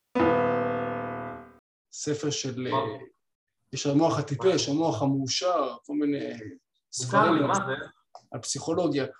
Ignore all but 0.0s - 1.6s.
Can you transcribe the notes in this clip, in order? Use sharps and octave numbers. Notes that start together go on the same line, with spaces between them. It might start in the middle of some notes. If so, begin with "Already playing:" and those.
D#1 B3